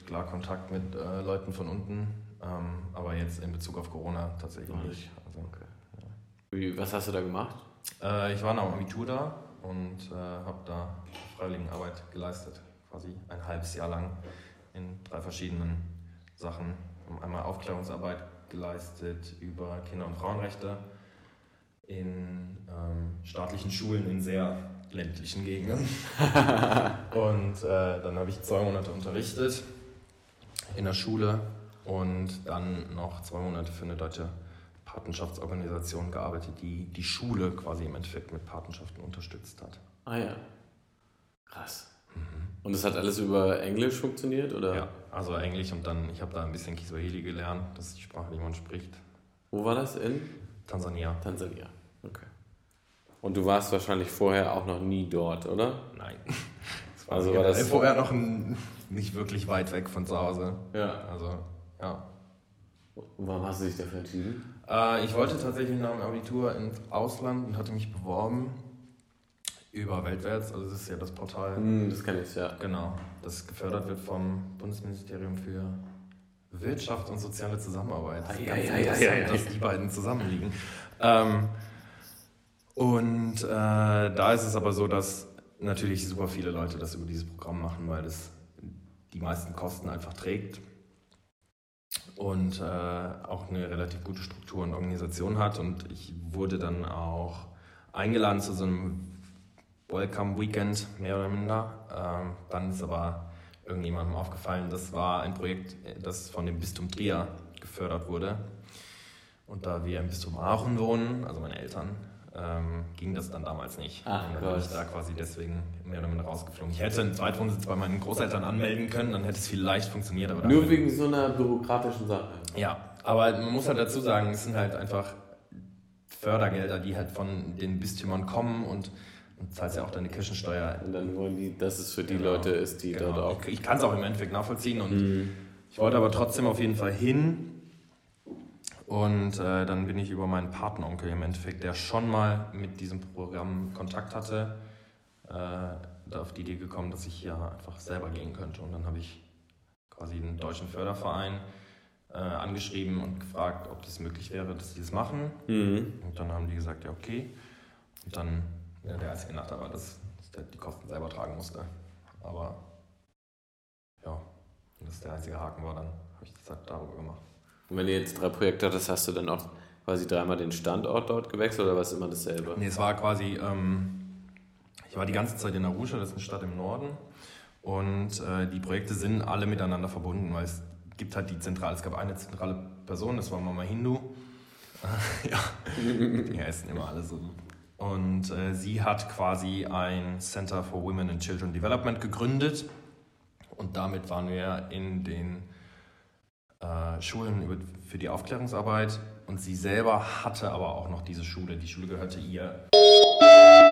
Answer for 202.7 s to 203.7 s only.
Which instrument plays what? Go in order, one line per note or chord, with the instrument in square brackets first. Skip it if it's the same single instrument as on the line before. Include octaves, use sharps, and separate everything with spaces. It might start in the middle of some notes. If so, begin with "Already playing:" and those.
[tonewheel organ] G#4 D#5 F5
[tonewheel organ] D4 F#5 [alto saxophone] E5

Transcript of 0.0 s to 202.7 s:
klar Kontakt mit äh, Leuten von unten, ähm, aber jetzt in Bezug auf Corona tatsächlich nicht. Also, okay. ja. Wie, was hast du da gemacht? Äh, ich war noch am Abitur da und äh, habe da Freiwilligenarbeit geleistet quasi ein halbes Jahr lang in drei verschiedenen Sachen. Einmal Aufklärungsarbeit geleistet über Kinder- und Frauenrechte in ähm, staatlichen Schulen in sehr ländlichen Gegenden. und äh, dann habe ich zwei Monate unterrichtet in der Schule und dann noch zwei Monate für eine deutsche Patenschaftsorganisation gearbeitet, die die Schule quasi im Endeffekt mit Patenschaften unterstützt hat. Ah ja. Krass. Mhm. Und es hat alles über Englisch funktioniert, oder? Ja, also Englisch und dann, ich habe da ein bisschen Kiswahili gelernt, das ist die Sprache, die man spricht. Wo war das? In? Tansania. Tansania, okay. Und du warst wahrscheinlich vorher auch noch nie dort, oder? Nein. War also war das vorher noch nicht wirklich weit weg von zu Hause. Ja. Also, ja. Und warum hast du dich dafür entschieden? Äh, ich wollte tatsächlich nach dem Abitur ins Ausland und hatte mich beworben über Weltwärts, also das ist ja das Portal. Mm, das kenne ich, ja. Genau, das gefördert wird vom Bundesministerium für Wirtschaft und soziale Zusammenarbeit. Das ja, ja, ja, ja, ja, dass die beiden zusammenliegen. Ähm, und äh, da ist es aber so, dass natürlich super viele Leute das über dieses Programm machen, weil das die meisten Kosten einfach trägt und äh, auch eine relativ gute Struktur und Organisation hat. Und ich wurde dann auch eingeladen zu so einem Welcome Weekend, mehr oder minder. Ähm, dann ist aber irgendjemandem aufgefallen, das war ein Projekt, das von dem Bistum Trier gefördert wurde. Und da wir im Bistum Aachen wohnen, also meine Eltern, ähm, ging das dann damals nicht. Ach, und dann bin ich da quasi deswegen mehr oder minder rausgeflogen. Ich hätte einen Zweitwohnsitz bei meinen Großeltern anmelden können, dann hätte es vielleicht funktioniert. Aber Nur wegen so einer bürokratischen Sache. Ja, aber man muss halt dazu sagen, es sind halt einfach Fördergelder, die halt von den Bistümern kommen und und zahlst ja auch deine Kirchensteuer. Und dann wollen die, dass es für die genau. Leute ist, die genau. dort auch. Ich, ich kann es auch im Endeffekt nachvollziehen und mhm. ich wollte aber trotzdem auf jeden Fall hin. Und äh, dann bin ich über meinen Patenonkel im Endeffekt, der schon mal mit diesem Programm Kontakt hatte, äh, auf die Idee gekommen, dass ich hier einfach selber gehen könnte. Und dann habe ich quasi einen deutschen Förderverein äh, angeschrieben und gefragt, ob das möglich wäre, dass sie das machen. Mhm. Und dann haben die gesagt, ja, okay. Und dann ja, der einzige Nachteil war, dass, dass der die Kosten selber tragen musste. Aber ja, das ist der einzige Haken war, dann habe ich das halt darüber gemacht. Und wenn du jetzt drei Projekte hattest, hast du dann auch quasi dreimal den Standort dort gewechselt oder war es immer dasselbe? Nee, es war quasi, ähm, ich war die ganze Zeit in Arusha, das ist eine Stadt im Norden. Und äh, die Projekte sind alle miteinander verbunden, weil es gibt halt die zentrale, es gab eine zentrale Person, das war Mama Hindu. ja, die heißen immer alle so und äh, sie hat quasi ein Center for Women and Children Development gegründet. Und damit waren wir in den äh, Schulen für die Aufklärungsarbeit. Und sie selber hatte aber auch noch diese Schule. Die Schule gehörte ihr.